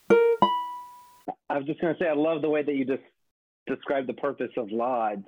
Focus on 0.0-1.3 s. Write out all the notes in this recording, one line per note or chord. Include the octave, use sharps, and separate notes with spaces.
A#4
B5